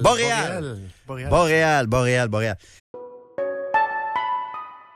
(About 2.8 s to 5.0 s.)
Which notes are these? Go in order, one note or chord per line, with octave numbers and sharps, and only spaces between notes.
B4
C#5
A5
B5
D#6